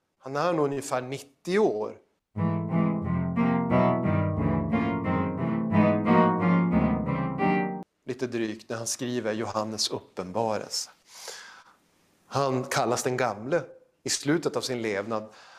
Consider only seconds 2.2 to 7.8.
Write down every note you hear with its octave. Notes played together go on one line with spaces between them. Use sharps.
G#2 E3 A3
C3 E3 G#3
F2 C3 F3
C3 F3 A#3
E2 B2 F#3 B3 E4
G2 D#3 G3
D2 C#3 E3
A2 F3 A#3 C#4 F4
F#2 D#3 G#3 C4
C3 E3 A3
G#2 E3 G#3 B3 D#4
A2 F3 A#3 D#4 F#4
G#2 F3 A#3 C#4 F4
D2 C3 D#3 G#3 B3
C#3 E3 G3 C4
D#3 F#3 A#3 D4 G4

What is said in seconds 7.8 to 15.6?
lite drygt, när han skriver Johannes uppenbarelse. Han kallas den gamle i slutet av sin levnad